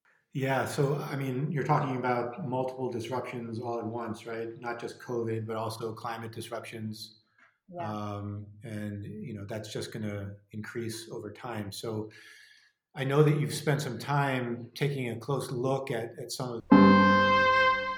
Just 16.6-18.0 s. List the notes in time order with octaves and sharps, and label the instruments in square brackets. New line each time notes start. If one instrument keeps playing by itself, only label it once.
[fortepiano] G2 [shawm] C5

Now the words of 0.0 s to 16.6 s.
Yeah, so I mean, you're talking about multiple disruptions all at once, right? Not just COVID, but also climate disruptions, yeah. um, and you know that's just going to increase over time. So I know that you've spent some time taking a close look at, at some of